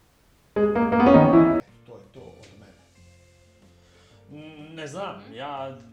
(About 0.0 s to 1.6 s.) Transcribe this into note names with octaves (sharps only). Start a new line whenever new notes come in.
G#3
A#3
A#3
B3
C#4
D#3 D#4
E3 E4
E4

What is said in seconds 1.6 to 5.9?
To je to od mene. Mm, Ne znam, ja